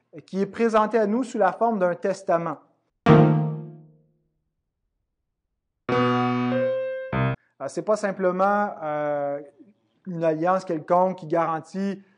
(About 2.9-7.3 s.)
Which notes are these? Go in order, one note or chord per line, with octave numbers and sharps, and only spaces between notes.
D#3 F3 A3 A#3
B2 B3
C5
C2